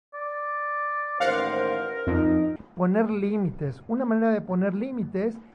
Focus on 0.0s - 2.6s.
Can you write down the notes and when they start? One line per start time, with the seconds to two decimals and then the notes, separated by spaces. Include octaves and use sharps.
0.14 D5
1.20 A1 D#2 A#4 C5 F5 F#5
2.07 F2 D#4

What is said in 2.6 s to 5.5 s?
poner límites. Una manera de poner límites